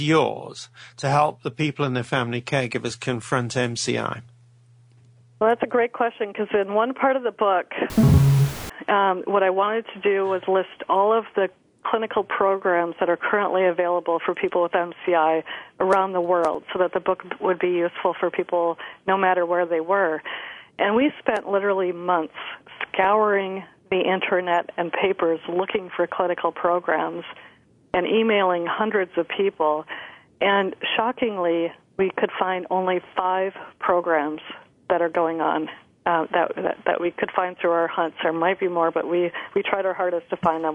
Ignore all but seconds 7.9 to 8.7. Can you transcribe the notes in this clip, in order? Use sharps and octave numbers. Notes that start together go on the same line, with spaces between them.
A3
C#3
F2
C#3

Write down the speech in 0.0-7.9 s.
yours, to help the people and their family caregivers confront MCI? Well, that's a great question because in one part of the book,